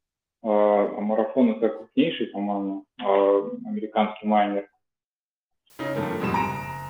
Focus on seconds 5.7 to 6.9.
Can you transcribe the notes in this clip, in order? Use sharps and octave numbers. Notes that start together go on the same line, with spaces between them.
C#3 D#4
G2 D#3 F3 A3 A#3
F2 G#2 B2 G3 B5 E7
F#1 A#5 A#6 D7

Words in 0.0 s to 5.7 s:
Э, марафон это крупнейший, по-моему, э, американский майнер.